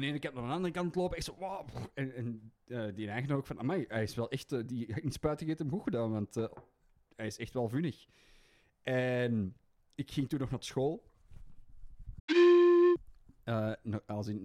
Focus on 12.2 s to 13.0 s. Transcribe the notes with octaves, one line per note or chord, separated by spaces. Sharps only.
D#4
F4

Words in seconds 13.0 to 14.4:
als in